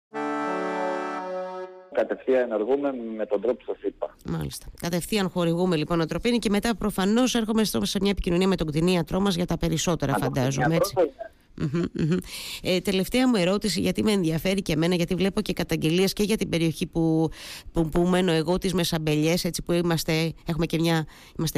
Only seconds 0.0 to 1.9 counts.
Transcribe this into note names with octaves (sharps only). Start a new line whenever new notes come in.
D3 A3 D4 A4 E5 G5
F#3